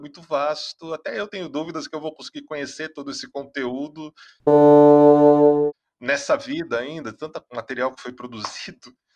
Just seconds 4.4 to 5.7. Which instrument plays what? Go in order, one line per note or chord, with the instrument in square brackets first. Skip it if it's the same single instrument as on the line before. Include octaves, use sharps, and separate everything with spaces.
[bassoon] D3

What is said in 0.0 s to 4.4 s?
muito vasto. Até eu tenho dúvidas que eu vou conseguir conhecer todo esse conteúdo